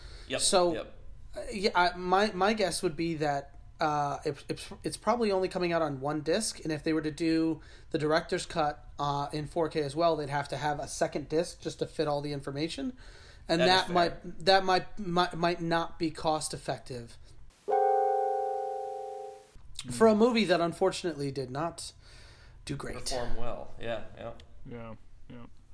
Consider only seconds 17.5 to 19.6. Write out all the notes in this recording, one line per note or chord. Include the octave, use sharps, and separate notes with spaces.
G#4 A4 C5 F#5 G5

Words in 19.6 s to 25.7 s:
for a movie that unfortunately did not do great. perform well. Yeah. Yeah. Yeah, yeah,